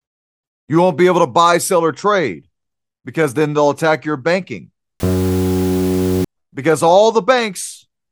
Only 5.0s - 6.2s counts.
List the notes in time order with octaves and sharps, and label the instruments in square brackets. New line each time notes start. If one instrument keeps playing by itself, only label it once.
[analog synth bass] F#2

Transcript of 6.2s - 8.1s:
Because all the banks